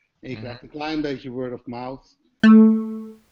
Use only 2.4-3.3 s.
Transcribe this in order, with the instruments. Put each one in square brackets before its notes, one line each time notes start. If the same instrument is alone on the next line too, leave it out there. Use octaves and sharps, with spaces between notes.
[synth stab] A3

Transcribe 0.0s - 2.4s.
En je krijgt een klein beetje word of mouth.